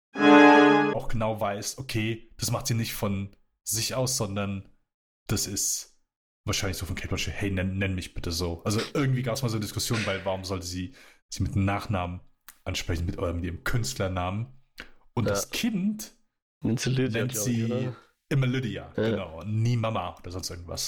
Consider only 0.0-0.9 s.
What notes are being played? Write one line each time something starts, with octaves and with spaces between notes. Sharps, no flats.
D3 G#3 D4 G#5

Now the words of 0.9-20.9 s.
auch genau weißt, okay, das macht sie nicht von sich aus, sondern das ist wahrscheinlich so von Kate Blanchett, hey, nenn, nenn mich bitte so. Also irgendwie gab es mal so eine Diskussion, weil warum sollte sie sie mit einem Nachnamen ansprechen, mit, eurem, mit ihrem Künstlernamen? Und ja. das Kind nennt sie, Lydia, nennt sie ich, immer Lydia, ja. genau. Nie Mama oder sonst irgendwas,